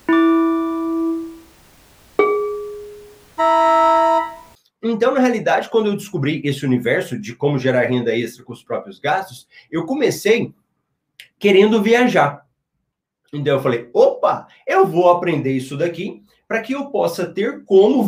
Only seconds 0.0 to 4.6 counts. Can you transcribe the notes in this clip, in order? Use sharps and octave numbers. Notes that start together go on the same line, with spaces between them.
E4 D6
G#4
E4 A#5 B5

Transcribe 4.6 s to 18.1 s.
Então, na realidade, quando eu descobri esse universo de como gerar renda extra com os próprios gastos, eu comecei querendo viajar. Então eu falei: opa, eu vou aprender isso daqui para que eu possa ter como